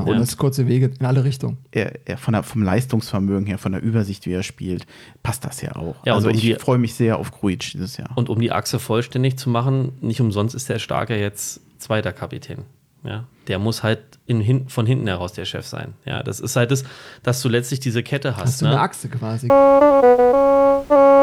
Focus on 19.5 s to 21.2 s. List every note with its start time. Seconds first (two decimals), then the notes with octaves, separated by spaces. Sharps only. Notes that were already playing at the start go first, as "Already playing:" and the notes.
Already playing: C#4
19.81 D4
19.91 C#4
20.02 B3
20.18 B3
20.33 C#4
20.91 D4
20.96 C#4